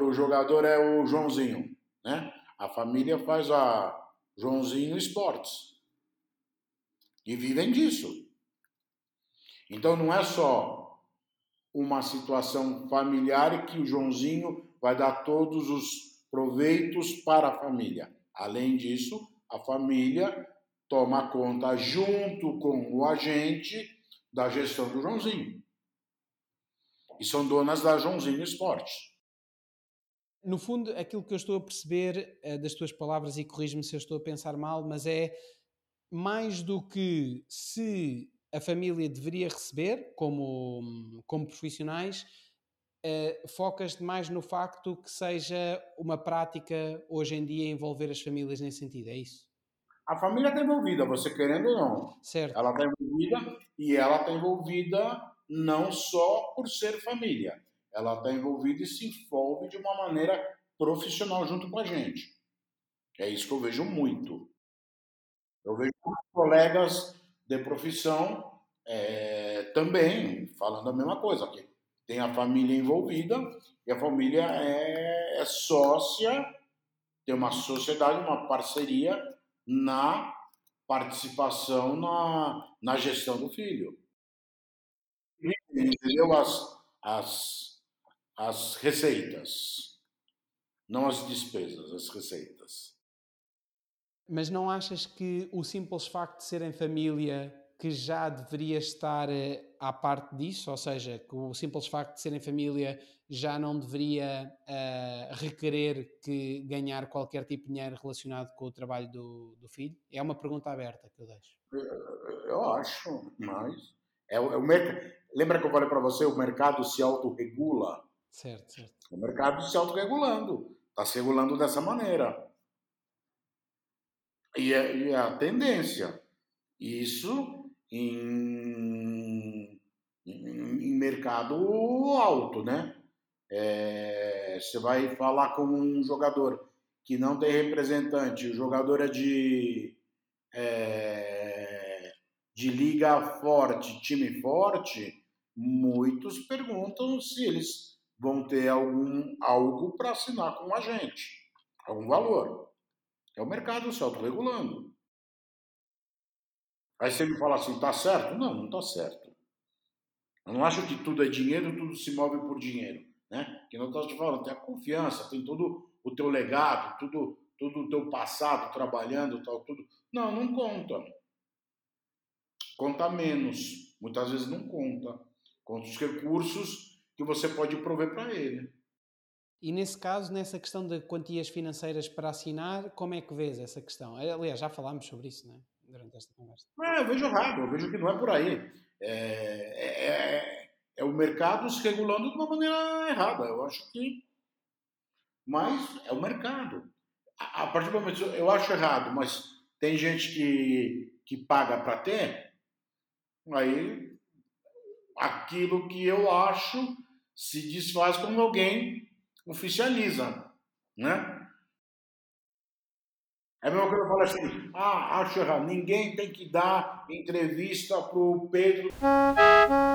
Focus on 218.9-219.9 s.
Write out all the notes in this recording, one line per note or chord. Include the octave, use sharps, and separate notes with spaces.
C#4
G#4 E5 G#5
C#4